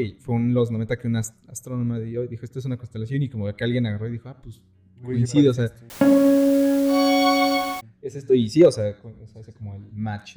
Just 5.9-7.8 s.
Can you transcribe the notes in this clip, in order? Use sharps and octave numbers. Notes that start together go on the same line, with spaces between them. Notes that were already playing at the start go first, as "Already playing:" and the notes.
C#4
F#5 C#6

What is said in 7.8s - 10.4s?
es esto. Y sí, o sea, o sea, como el match